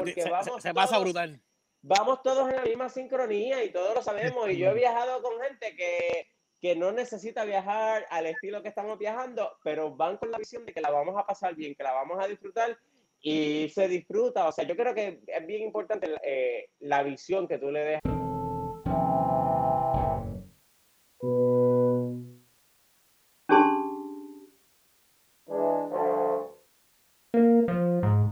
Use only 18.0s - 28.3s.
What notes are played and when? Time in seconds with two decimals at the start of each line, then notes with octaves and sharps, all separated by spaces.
18.05 E1 D#3 C4 A4
18.85 D#1 C3 E3 F3 C4 C#4
19.94 F#1 E2 A2
21.23 B2 B4
23.49 C#4 D4 G4 G#4 A5 C6
25.49 E3 G#3 D4
25.90 D2 G2 D3 F3 F#4 C5
27.34 A#3
27.68 F3
28.03 G#2